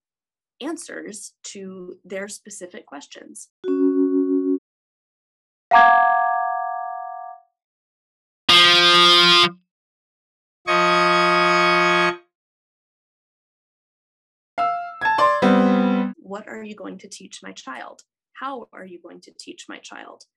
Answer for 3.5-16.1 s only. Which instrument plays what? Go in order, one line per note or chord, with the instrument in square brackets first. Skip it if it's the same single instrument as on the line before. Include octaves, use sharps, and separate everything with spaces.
[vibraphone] C#4 F#4
[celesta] F5 F#5 A#5 D6 G#6
[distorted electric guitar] F3
[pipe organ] F3 D#5 C#6 G#6
[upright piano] F5 E6
A5 G#6
D5 C6
G3 B3 C4